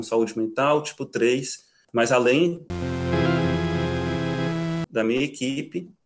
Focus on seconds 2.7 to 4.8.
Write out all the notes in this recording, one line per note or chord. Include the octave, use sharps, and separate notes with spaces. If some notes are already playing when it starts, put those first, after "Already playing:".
Already playing: F2
C3
E3 G#4
F4
G#4
F2
C3
E3
E3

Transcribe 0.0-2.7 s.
saúde mental, tipo 3. Mas além